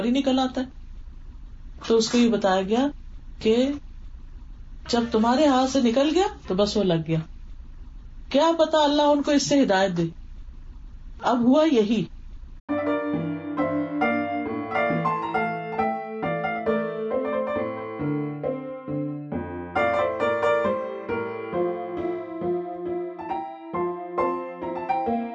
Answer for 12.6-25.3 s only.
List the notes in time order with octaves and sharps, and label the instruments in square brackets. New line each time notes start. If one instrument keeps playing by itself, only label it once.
[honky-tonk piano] G2 [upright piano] D5
[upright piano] E5
A#4 D5
[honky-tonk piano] E3
[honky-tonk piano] G2 [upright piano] C5 E5
[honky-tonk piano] A#3 [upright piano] D5 F5
[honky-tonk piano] A2
[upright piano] E5
D5 F5
[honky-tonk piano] E3
[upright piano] A5 C6
A#5
[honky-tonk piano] A3 [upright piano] F5 A5
[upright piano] A5
[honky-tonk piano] A3 [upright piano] E5 G5
[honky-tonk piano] E3 [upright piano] D5 F5
[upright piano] F5
E5
[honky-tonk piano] A3 [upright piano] A#4 D5
[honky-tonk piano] C4 [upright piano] C5
[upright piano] D5
C5
D5
[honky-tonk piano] A2 [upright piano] C5
[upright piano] C5
[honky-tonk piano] D3 [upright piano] A#4
[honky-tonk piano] C4
D3
F2
[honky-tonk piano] A2 [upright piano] D5 F5
[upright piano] D5
C5 E5
[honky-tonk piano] A2 [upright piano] A#4 D5
[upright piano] A#4 D5
[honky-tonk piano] G3 [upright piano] C5
[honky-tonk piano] A2 [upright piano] A#4
[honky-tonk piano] F3 [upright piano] C5
[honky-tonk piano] E4
F3
E4
[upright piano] A5
[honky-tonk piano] E4 [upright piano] G5 A#5
[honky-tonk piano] F3 [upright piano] A5 C6
[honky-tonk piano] C4 [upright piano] A5 C6
[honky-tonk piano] E4 [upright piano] A#5
[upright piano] A5
G5 A#5
[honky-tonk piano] A#3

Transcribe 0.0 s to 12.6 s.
ہی نکل آتا ہے۔ تو اس کو یہ بتایا گیا کہ جب تمہارے ہاتھ سے نکل گیا تو بس وہ لگ گیا۔ کیا پتا اللہ ان کو اس سے ہدایت دے۔ اب ہوا یہی۔